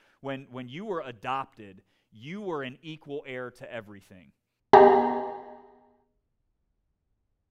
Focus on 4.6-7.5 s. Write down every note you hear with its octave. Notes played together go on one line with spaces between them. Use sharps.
B3 G4 G#4 D#5 A#5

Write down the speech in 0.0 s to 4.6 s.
when when you were adopted you were an equal heir to everything